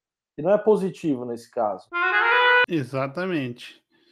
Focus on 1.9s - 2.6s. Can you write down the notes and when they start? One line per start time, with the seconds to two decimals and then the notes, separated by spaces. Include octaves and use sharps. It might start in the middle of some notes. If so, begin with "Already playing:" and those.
1.93 F4
2.03 F#4
2.13 G#4
2.23 A#4
2.32 B4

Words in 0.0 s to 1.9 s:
e não é positivo nesse caso.